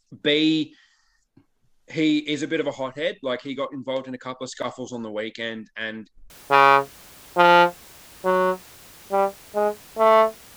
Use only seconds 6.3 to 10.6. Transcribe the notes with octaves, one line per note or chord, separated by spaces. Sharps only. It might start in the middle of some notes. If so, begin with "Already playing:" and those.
C#3
F3
F#3
G3
G#3
A3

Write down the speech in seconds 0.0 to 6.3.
B, he is a bit of a hothead. Like he got involved in a couple of scuffles on the weekend, and